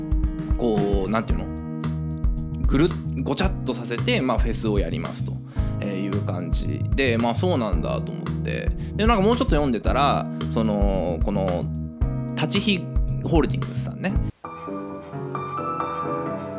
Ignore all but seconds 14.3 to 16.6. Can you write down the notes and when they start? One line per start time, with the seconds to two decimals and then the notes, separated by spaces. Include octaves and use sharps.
14.44 E2 D6
14.67 D3 G3 D4
14.90 E2
15.13 C#3 F#3
15.35 F#2 D6
15.57 E3 B3 D4 E6
15.80 E2 D6
16.03 C#3 E3 B3 D4
16.26 G2 E5